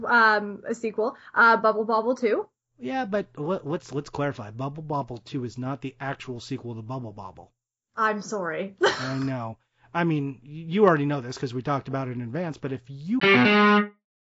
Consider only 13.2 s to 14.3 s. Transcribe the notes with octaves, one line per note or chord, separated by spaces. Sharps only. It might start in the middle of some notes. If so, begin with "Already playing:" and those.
G3
B2
G#3